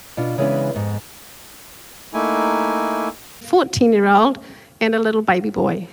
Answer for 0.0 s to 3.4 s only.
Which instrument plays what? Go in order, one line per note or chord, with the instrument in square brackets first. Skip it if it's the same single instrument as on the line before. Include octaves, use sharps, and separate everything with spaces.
[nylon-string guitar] B2 D4 F4
C#3 E3 G#3 B3 D4 B4
F2 G#2 B3
[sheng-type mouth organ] A3 A#3 D#4 E4 G#5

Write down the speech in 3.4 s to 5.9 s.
14 year old and a little baby boy.